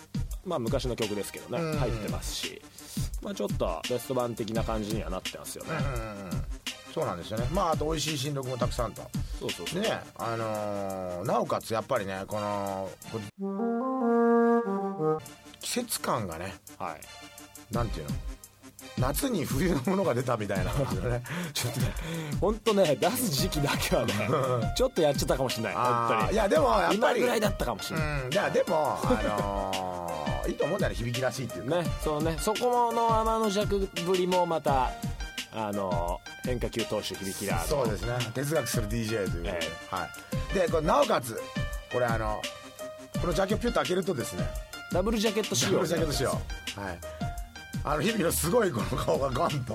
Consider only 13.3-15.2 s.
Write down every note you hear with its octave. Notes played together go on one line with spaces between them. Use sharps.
G3
A#3
C4
A#3
G3
G3
D#3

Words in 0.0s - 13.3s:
まあ昔の曲ですけどね、入ってますし、まあ、ちょっとベスト版的な感じにはなってますよね、そうなんですよね。まああと美味しい新録もたくさんと。そうそうそう。でね。あのーなおかつやっぱりねこの